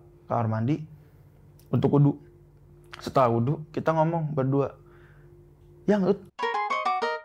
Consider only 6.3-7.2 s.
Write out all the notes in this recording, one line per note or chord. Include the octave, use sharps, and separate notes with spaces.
A#4 C#5 B5
G#4 C6
C5 D#5 C#6
F#4 D6
A#4 D#5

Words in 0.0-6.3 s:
kamar mandi untuk wudhu. Setelah wudhu kita ngomong berdua yang lu,